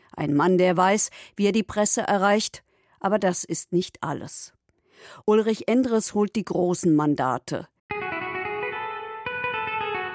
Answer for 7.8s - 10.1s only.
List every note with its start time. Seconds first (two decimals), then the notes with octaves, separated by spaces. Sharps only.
7.91 G#4
8.02 F#4
8.12 E4
8.21 F#4
8.35 F#4
8.45 G#4
8.63 B4
8.72 A4
9.26 B4
9.44 B4
9.54 A4
9.67 A4
9.81 G#4
9.95 F#4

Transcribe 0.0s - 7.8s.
Ein Mann, der weiß, wie er die Presse erreicht. Aber das ist nicht alles. Ulrich Endres holt die großen Mandate.